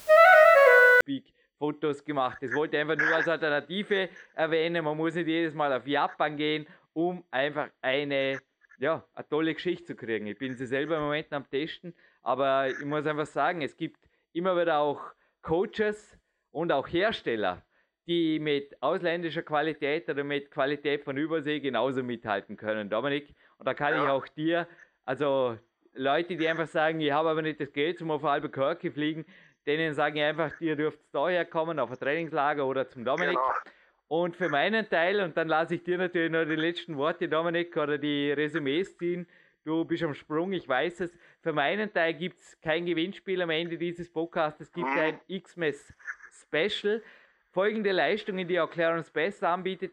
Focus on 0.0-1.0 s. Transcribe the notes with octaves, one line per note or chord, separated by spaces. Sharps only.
D#5
E5
F#5
D#5
E5
C#5
B4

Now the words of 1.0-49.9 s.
Peak Fotos gemacht. Das wollte ich einfach nur als Alternative erwähnen. Man muss nicht jedes Mal auf Japan gehen, um einfach eine, ja, eine tolle Geschichte zu kriegen. Ich bin sie selber im Moment am Testen, aber ich muss einfach sagen, es gibt immer wieder auch Coaches und auch Hersteller, die mit ausländischer Qualität oder mit Qualität von Übersee genauso mithalten können, Dominik. Und da kann ja. ich auch dir, also Leute, die einfach sagen, ich habe aber nicht das Geld zum auf Albuquerque fliegen, denen sage ich einfach, ihr dürft daher kommen auf ein Trainingslager oder zum Dominik. Genau. Und für meinen Teil, und dann lasse ich dir natürlich noch die letzten Worte, Dominik, oder die Resümees ziehen. Du bist am Sprung, ich weiß es. Für meinen Teil gibt es kein Gewinnspiel am Ende dieses Podcasts. Es gibt mhm. ein X-Mess Special. Folgende Leistungen, die auch Clarence Best anbietet,